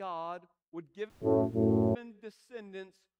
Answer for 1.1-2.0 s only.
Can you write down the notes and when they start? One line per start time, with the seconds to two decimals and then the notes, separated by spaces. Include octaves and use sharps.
1.23 F#2 A2
1.54 F#2 A2